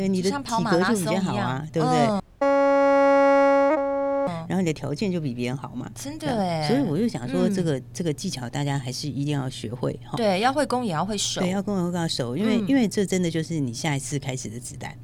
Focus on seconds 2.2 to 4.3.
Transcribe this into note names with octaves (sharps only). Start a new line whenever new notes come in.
C#4
D#4
C#4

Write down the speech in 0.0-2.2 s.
对，你的体格就比较好啊，对不对？